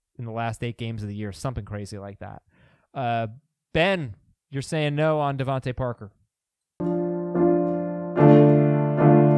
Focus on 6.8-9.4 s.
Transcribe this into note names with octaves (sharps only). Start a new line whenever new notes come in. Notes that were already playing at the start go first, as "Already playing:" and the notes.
Already playing: F3 D4 F4
F3 D4 F4
D3 A3 D4 F4
D3 A3 D4 F4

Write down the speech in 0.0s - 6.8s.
in the last eight games of the year, something crazy like that. Uh, ben, you're saying no on DeVante Parker.